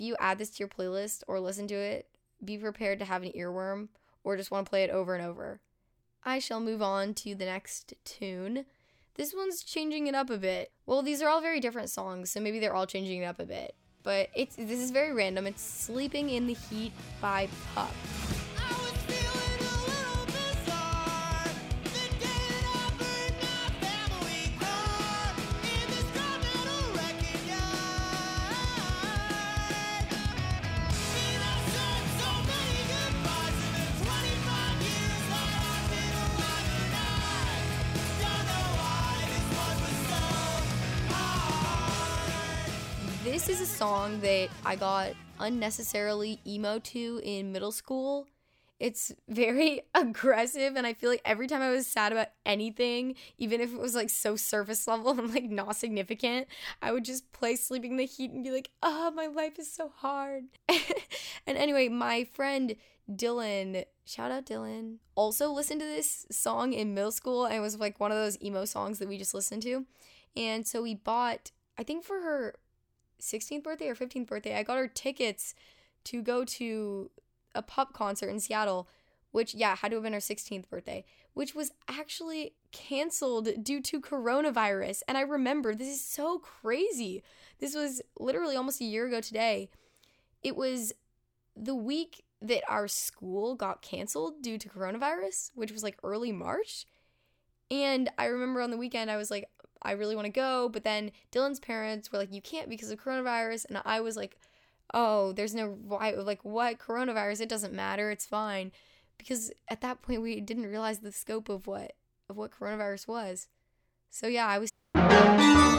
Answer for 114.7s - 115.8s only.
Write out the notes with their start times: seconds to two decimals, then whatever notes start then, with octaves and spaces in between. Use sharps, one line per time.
114.95 D#2 F3 F#3
115.09 F#3 G#3 A#3 G4 G#4
115.23 G#3
115.38 D4 B4 A5 A#5
115.54 D#2 D4 A5 D#6 B6 C#7